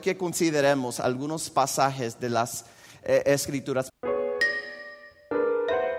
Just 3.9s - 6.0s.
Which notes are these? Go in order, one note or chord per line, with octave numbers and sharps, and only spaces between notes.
B3 G#4 C#5
D5 A#6
D4 G#4 A#4 B4
B4 C5 E5 F#5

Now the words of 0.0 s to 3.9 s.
que consideremos algunos pasajes de las eh, escrituras